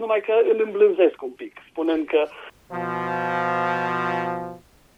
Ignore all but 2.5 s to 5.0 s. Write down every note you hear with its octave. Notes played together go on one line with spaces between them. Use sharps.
B2 F3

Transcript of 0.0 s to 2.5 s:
numai că îl îmblânzesc un pic, spunând că